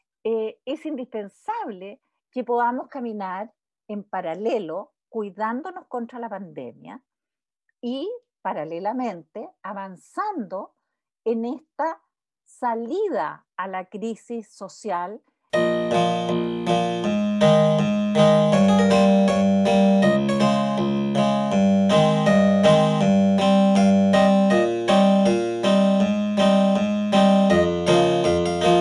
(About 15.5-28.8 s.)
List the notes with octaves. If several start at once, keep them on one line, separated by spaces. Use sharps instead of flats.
A#1 D#5
A#2 F3
A#1
A#2 F3
G#2
D#3 G#3 D#4
G#2
D#3 G#3 D#4
G2 C#5
G#4
A#4
G3 A#3 C5
G2 C#5
G3 A#3
C#2 D#5
C#5
C#3 G#3 C5
C#2
C#3 G#3
G2
D#3 G#3 C4 D#4
G2 D#5
D#3 G#3 C4 D#4
G2
G3 C4
G2 F5
G3 C4 D#5
A#2 D#5
G3 C4 D#4 C#5
A#2 F5
G3 C4 D#4
G#2
G3 C4 D#4
G#2
G3 C4 D#4
F2 D#5
C#3 F3 A#3 D#4 F5
F2 F5
F5
F3 A#3 D#4